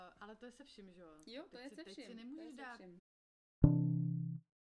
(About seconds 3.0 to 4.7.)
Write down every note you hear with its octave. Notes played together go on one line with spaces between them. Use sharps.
C3 E3 D4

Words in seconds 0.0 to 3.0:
ale to je se vším, že jo? Jo, to teď je si, se Teď vším, si to je nemůžeš dát vším, no.